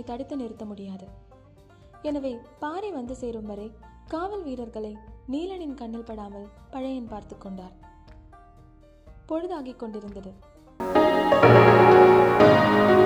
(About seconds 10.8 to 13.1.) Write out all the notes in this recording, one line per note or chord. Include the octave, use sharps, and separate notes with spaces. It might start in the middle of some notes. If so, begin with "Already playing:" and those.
Already playing: F#2 F#3 A#3
D#4 G#4
C#5
A#1 A#2 G#3 F#4 A#4
G#4 C#5
G#4
F#4
F#4
G#1 G#2 G#3 D#4
F#4